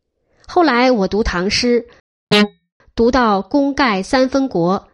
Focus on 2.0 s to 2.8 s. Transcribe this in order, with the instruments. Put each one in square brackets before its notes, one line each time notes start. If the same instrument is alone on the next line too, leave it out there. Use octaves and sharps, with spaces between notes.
[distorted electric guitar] G#3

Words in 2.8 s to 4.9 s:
读到“功盖三分国”。